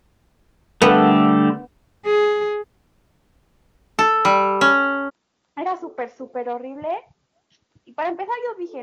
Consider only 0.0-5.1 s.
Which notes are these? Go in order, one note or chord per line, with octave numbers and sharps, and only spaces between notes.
D3 G3 A3 B3
G#4
A4
G3
C#4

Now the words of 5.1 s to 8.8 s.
era súper, súper horrible. Y para empezar yo dije,